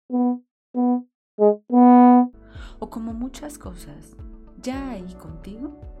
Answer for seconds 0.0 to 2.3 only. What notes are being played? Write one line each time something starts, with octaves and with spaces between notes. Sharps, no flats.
B3
B3
G#3
B3